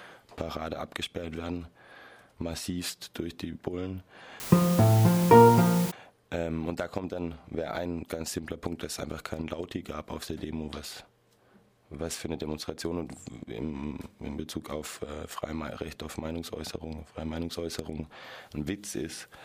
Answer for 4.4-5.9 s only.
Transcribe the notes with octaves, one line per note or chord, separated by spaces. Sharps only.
F3
A2
F3
A#2 A#4
F3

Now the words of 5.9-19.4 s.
Ähm, und da kommt dann, wäre ein ganz simpler Punkt, dass es einfach kein Lauti gab auf der Demo, was, was für eine Demonstration und im, in Bezug auf äh, Freirecht auf Meinungsäußerung, freie Meinungsäußerung ein Witz ist.